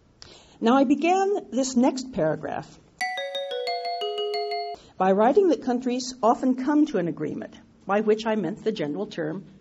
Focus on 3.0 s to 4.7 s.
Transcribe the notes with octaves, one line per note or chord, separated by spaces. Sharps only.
F#5 B6
C#5
C#5
B4
F5
F5
G#4
G#4
F5
F5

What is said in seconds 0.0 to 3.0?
Now, I began this next paragraph